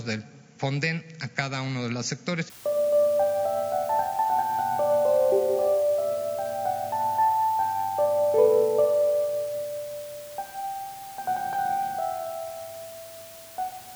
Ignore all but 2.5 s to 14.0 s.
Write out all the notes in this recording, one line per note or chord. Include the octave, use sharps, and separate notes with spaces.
D5
D5
G5
E5
F#5
A5
G5
A5
F#5
G5
F#5
D5
C5
G4
D5
E5
G5
F#5
A5
A5
G5
D5
A4
B4
D5
G5
G5
F#5
G5
G5
F#5
E5
F#5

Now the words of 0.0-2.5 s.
del Fonden a cada uno de los sectores